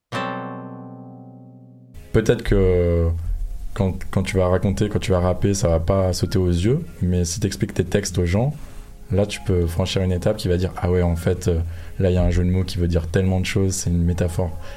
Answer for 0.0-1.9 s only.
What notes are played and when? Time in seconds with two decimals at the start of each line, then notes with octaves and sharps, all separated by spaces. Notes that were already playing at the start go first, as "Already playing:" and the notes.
0.12 B2 F#3 G3 C4 A4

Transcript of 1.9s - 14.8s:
peut-être que quand, quand tu vas raconter, quand tu vas rapper, ça va pas sauter aux yeux, mais si t'expliques tes textes aux gens, là tu peux franchir une étape qui va dire ah ouais en fait euh, là il y a un jeu de mots qui veut dire tellement de choses c'est une métaphore